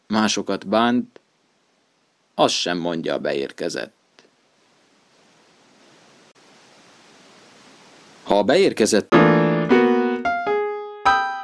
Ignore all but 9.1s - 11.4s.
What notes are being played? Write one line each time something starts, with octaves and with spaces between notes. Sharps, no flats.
E3 A3 A#3 D4 F4 D#6
A#3 B3 F#4
F5
G#4
G5 B5 D#6 E6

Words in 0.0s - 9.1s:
másokat bánt, azt sem mondja a beérkezett. Ha a beérkezett